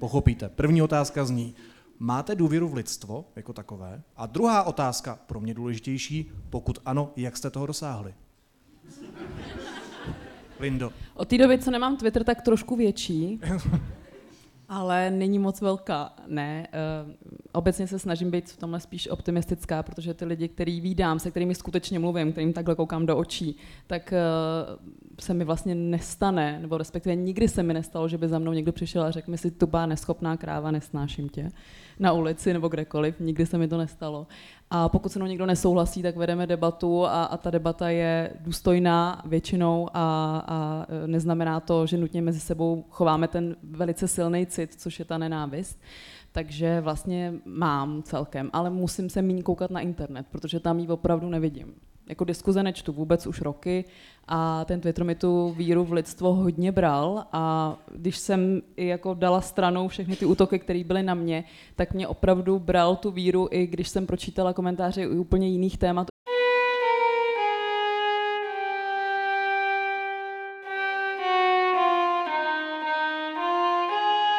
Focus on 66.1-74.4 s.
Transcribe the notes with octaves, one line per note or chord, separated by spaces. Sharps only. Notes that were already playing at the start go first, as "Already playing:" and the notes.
B4
A#4
G#4
G4
G4
F#4
F4
D#4
D#4
F4
G#4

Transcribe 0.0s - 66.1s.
Pochopíte. První otázka zní, máte důvěru v lidstvo jako takové? A druhá otázka, pro mě důležitější, pokud ano, jak jste toho dosáhli? Lindo. Od té doby, co nemám Twitter, tak trošku větší, ale není moc velká. Ne, uh, obecně se snažím být v tomhle spíš optimistická, protože ty lidi, který vídám, se kterými skutečně mluvím, kterým takhle koukám do očí, tak uh, se mi vlastně nestane, nebo respektive nikdy se mi nestalo, že by za mnou někdo přišel a řekl mi si, tupá neschopná kráva, nesnáším tě na ulici nebo kdekoliv, nikdy se mi to nestalo. A pokud se mnou někdo nesouhlasí, tak vedeme debatu a, a ta debata je důstojná většinou a, a neznamená to, že nutně mezi sebou chováme ten velice silný cit, což je ta nenávist. Takže vlastně mám celkem, ale musím se méně koukat na internet, protože tam ji opravdu nevidím. Jako diskuze nečtu vůbec už roky a ten Twitter mi tu víru v lidstvo hodně bral a když jsem i jako dala stranou všechny ty útoky, které byly na mě, tak mě opravdu bral tu víru i když jsem pročítala komentáře u úplně jiných témat,